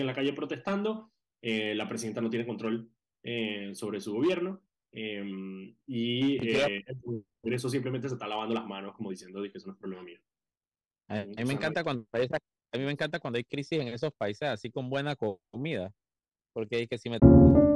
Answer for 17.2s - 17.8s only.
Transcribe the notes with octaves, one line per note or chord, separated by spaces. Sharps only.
F1 D#2 C#3 F3 C#4
D4